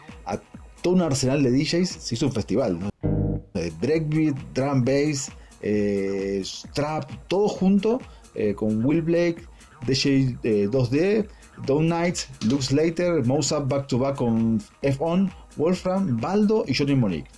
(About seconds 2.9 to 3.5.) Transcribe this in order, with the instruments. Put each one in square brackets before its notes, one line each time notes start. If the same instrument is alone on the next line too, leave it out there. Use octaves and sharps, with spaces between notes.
[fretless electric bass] G#1 G2 D#3